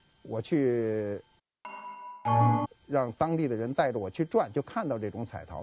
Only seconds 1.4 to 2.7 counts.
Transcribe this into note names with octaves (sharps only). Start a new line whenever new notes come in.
B5
A#2 G#5 A5 C#6
B3 D4 B4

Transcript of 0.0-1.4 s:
我去